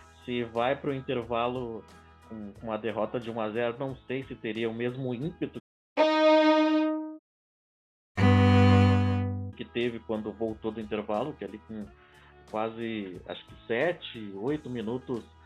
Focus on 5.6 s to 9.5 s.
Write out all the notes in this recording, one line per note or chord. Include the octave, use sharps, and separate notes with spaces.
D#4
G2 B3